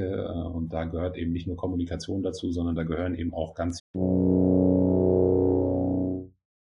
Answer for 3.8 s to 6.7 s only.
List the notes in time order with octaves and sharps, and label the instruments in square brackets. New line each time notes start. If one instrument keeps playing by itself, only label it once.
[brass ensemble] B1 F#2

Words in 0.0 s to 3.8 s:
Äh, und da gehört eben nicht nur Kommunikation dazu, sondern da gehören eben auch ganz